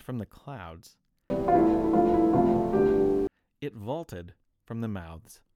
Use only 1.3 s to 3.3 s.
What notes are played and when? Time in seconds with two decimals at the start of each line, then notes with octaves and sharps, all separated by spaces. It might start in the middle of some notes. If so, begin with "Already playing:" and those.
Already playing: E2 C3 G3 D5
1.48 F4
1.53 E2 E3 A3 E4
1.84 E4
1.93 G2 F3 A3 F4
2.14 E4
2.33 E2 C3 F3 A3 F4
2.73 G2 D3 A3 G4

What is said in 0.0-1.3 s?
from the clouds,